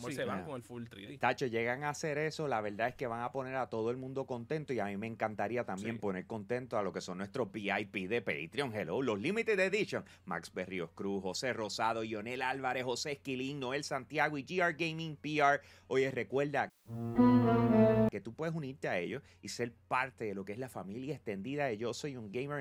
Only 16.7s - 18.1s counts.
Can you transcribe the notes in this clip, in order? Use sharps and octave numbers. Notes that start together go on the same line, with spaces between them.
A#2
B3
A#3
A3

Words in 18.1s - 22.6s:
que tú puedes unirte a ellos y ser parte de lo que es la familia extendida de Yo Soy Un Gamer